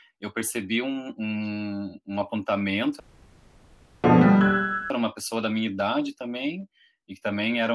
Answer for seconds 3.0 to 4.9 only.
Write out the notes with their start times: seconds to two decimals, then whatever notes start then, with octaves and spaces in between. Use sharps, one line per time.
4.04 B2 D3 F3
4.21 G3
4.41 E6 F#6 G#6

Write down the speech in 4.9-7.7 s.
Era uma pessoa da minha idade também e que também era